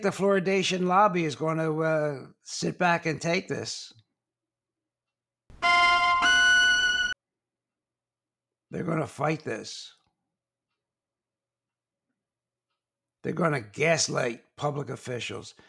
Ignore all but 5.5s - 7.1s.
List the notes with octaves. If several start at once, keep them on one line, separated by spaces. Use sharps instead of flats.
F5 C6
F#6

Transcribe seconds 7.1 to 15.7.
They're going to fight this. They're going to gaslight public officials